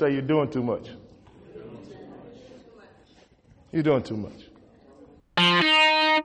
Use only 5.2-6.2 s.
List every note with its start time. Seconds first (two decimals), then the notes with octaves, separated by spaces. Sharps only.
5.38 F3
5.62 D#4